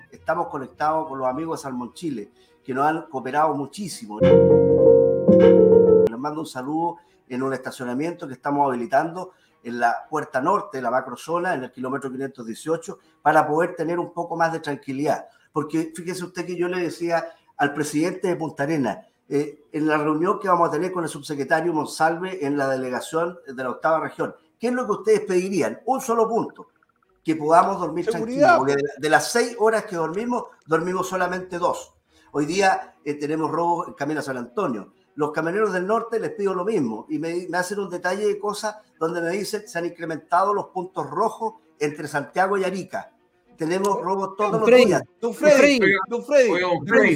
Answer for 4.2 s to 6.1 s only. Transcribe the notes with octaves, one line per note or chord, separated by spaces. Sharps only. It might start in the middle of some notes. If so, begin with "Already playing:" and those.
Already playing: F#2 C#3 F3 C5
A#4
A#4
A#4
C5
A#4
A2 F#3 C5
A#4
A4
A#4
A4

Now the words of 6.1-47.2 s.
Les mando un saludo en un estacionamiento que estamos habilitando en la puerta norte de la macrozona, en el kilómetro 518, para poder tener un poco más de tranquilidad. Porque fíjese usted que yo le decía al presidente de Punta Arenas, eh, en la reunión que vamos a tener con el subsecretario Monsalve en la delegación de la octava región, ¿qué es lo que ustedes pedirían? Un solo punto, que podamos dormir tranquilos. Porque de, de las seis horas que dormimos, dormimos solamente dos. Hoy día eh, tenemos robos en camino a San Antonio. Los camioneros del norte les pido lo mismo y me, me hacen un detalle de cosas donde me dicen se han incrementado los puntos rojos entre Santiago y Arica. Tenemos robos todos Don los Freddy, días. Don Freddy, don Freddy, oiga, don Freddy.